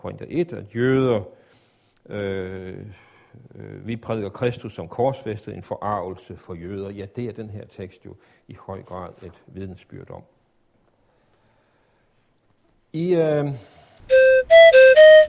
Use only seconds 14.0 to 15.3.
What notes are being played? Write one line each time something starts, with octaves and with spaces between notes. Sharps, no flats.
C5
E5
C5
D#5